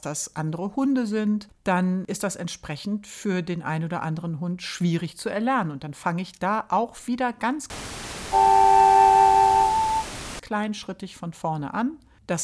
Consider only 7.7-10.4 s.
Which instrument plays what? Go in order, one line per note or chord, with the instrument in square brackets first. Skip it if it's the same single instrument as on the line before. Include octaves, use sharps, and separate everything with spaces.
[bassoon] G4 [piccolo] A5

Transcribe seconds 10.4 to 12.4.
kleinschrittig von vorne an. Das